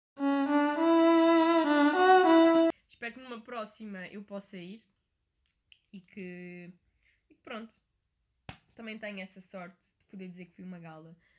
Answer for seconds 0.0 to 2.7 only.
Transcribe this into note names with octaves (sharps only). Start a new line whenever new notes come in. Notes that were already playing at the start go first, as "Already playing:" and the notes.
C#4
D4
E4
D4
F#4
E4